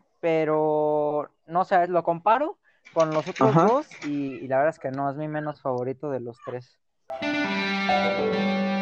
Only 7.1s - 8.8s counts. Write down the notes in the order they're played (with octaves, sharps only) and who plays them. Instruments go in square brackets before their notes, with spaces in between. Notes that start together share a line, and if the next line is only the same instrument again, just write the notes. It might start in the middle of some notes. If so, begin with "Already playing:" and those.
Already playing: [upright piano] E5 G5
[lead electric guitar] D4
D4
G3
[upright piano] D5 F#5
B4 D5
A4 C#5
[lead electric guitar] G3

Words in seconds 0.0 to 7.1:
pero no sé, lo comparo con los otros Ajá. dos y, y la verdad es que no, es mi menos favorito de los tres,